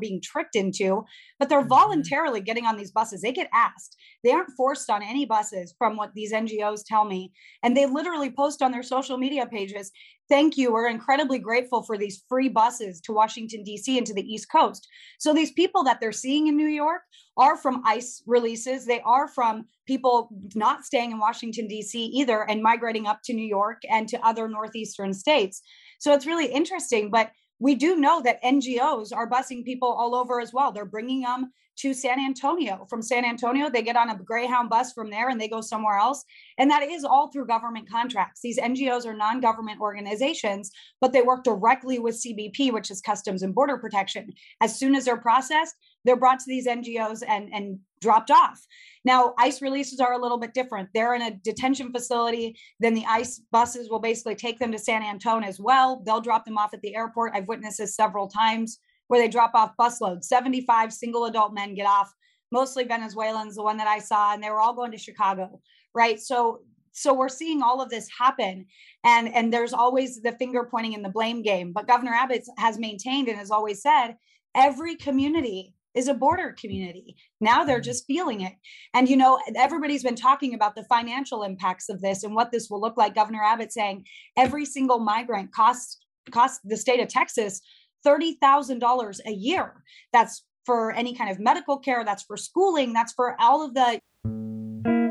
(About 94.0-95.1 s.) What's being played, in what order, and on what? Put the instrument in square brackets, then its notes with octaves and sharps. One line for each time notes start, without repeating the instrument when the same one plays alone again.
[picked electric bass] A2
[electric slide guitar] A#3 E4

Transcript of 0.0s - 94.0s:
being tricked into, but they're mm-hmm. voluntarily getting on these buses. They get asked. They aren't forced on any buses, from what these NGOs tell me. And they literally post on their social media pages thank you. We're incredibly grateful for these free buses to Washington, D.C. and to the East Coast. So these people that they're seeing in New York are from ICE releases. They are from people not staying in Washington, D.C. either and migrating up to New York and to other Northeastern states. So it's really interesting. But we do know that NGOs are busing people all over as well. They're bringing them to San Antonio. From San Antonio, they get on a Greyhound bus from there and they go somewhere else. And that is all through government contracts. These NGOs are non government organizations, but they work directly with CBP, which is Customs and Border Protection. As soon as they're processed, they're brought to these NGOs and, and dropped off. Now, ICE releases are a little bit different. They're in a detention facility. Then the ICE buses will basically take them to San Antonio as well. They'll drop them off at the airport. I've witnessed this several times where they drop off busloads. 75 single adult men get off, mostly Venezuelans, the one that I saw, and they were all going to Chicago, right? So so we're seeing all of this happen and and there's always the finger pointing in the blame game but governor abbott has maintained and has always said every community is a border community. Now they're just feeling it. And, you know, everybody's been talking about the financial impacts of this and what this will look like. Governor Abbott saying every single migrant costs costs the state of Texas $30,000 a year. That's for any kind of medical care that's for schooling that's for all of the